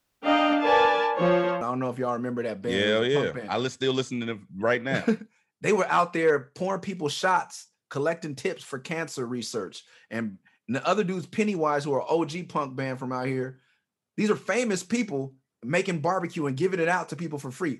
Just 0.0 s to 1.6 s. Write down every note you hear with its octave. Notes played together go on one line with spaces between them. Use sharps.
D4 D#5 F5 G5 A#5
A#4 B4 D5 G#5 A5
F3 C5 C#5